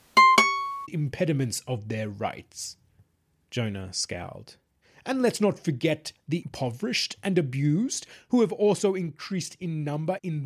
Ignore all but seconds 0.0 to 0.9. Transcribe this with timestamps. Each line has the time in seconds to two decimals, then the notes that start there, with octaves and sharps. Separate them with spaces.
0.17 C6
0.38 C#6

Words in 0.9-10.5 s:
impediments of their rights. Jonah scowled. And let's not forget the impoverished and abused, who have also increased in number in